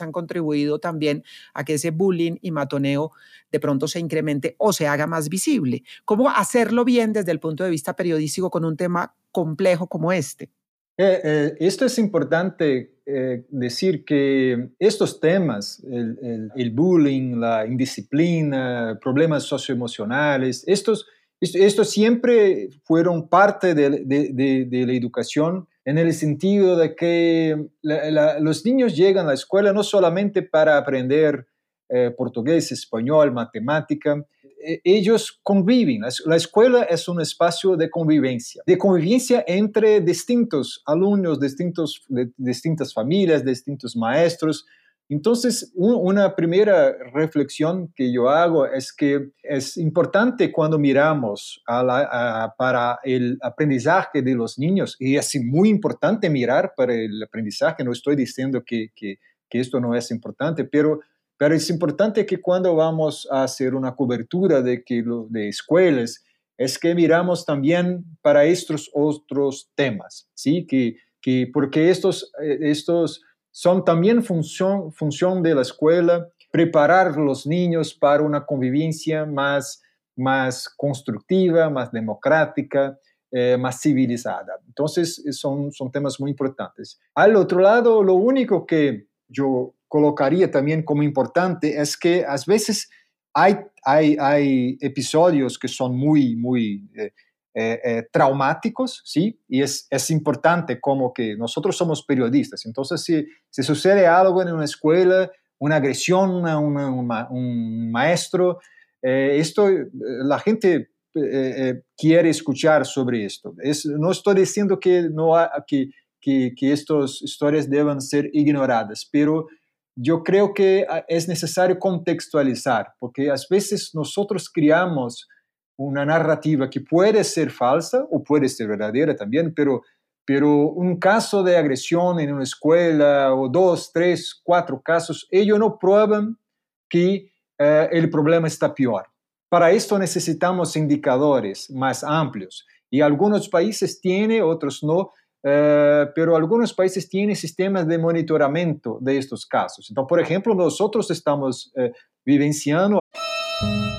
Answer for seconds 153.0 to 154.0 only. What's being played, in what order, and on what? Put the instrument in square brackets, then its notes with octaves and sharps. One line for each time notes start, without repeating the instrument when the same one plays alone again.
[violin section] D#5 E6 [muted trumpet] E5
[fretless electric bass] B1 G#2 G#3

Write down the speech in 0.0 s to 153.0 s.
han contribuido también a que ese bullying y matoneo de pronto se incremente o se haga más visible. ¿Cómo hacerlo bien desde el punto de vista periodístico con un tema complejo como este? Eh, eh, esto es importante eh, decir que estos temas, el, bullying, la indisciplina, problemas socioemocionales, estos, estos siempre fueron parte de, la educación en el sentido de que los niños llegan a la escuela no solamente para aprender portugués, español, matemática, ellos conviven. La escuela es un espacio de convivencia, de convivencia entre distintos alumnos, distintos, distintas familias, distintos maestros. Entonces, una primera reflexión que yo hago es que es importante cuando miramos para el aprendizaje de los niños, y es muy importante mirar para el aprendizaje, no estoy diciendo que, que esto no es importante, pero pero es importante que cuando vamos a hacer una cobertura de, que, de escuelas, es que miramos también para estos otros temas, ¿sí? Que, que porque estos, eh, estos son también función, función de la escuela, preparar a los niños para una convivencia más, más constructiva, más democrática, eh, más civilizada. Entonces, son, son temas muy importantes. Al otro lado, lo único que yo colocaría también como importante es que a veces hay, hay, hay episodios que son muy, muy eh, eh, eh, traumáticos, ¿sí? Y es, es, importante como que nosotros somos periodistas, entonces si, si sucede algo en una escuela, una agresión a un maestro, esto, la gente quiere escuchar sobre esto. Es, no estoy diciendo que, no que, que, que estas historias deban ser ignoradas, pero yo creo que ah, es necesario contextualizar, porque a veces nosotros criamos una narrativa que puede ser falsa o puede ser verdadera también, pero, pero un caso de agresión en una escuela o dos, tres, cuatro casos, ellos no prueban que eh, el problema está peor. Para esto necesitamos indicadores más amplios y algunos países tienen, otros no, eh, pero algunos países tienen sistemas de monitoramiento de estos casos. Entonces, por ejemplo, nosotros estamos eh, vivenciando